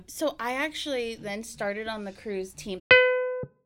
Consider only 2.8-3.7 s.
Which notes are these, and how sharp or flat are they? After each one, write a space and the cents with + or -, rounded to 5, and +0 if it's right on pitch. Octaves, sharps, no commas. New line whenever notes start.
B4 +35